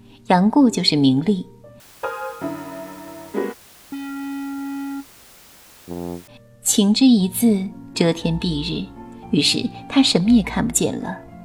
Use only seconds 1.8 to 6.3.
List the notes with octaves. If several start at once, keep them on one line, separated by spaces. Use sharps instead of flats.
A#4 C5 G#5 D#6 F6
F#2 D3 E4
G3 G#3 A#3 B3 C#4 F#4
C#4
F2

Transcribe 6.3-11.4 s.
情之一字遮天蔽日，于是他什么也看不见了。